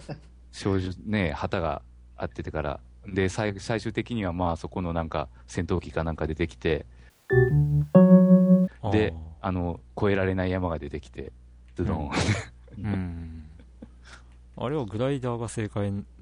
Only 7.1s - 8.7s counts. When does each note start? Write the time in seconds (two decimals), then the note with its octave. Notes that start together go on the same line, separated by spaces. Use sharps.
7.30 C2 B2 F#4 G4 A6
7.49 D2 D3
7.95 F3 F#3 C#5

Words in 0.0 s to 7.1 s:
少女、ね、旗があっててから、で、最最終的にはまあそこのなんか戦闘機かなんか出てきて、